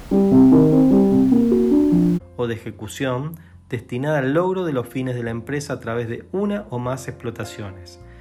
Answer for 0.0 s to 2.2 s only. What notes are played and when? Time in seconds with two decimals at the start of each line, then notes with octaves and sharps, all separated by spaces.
0.11 G3
0.31 C3
0.52 D#3
0.71 C4
0.91 G3
1.11 C3
1.31 A#3
1.51 F#4
1.71 D4
1.91 F3